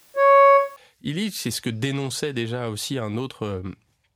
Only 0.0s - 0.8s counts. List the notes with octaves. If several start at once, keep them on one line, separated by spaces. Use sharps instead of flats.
C#5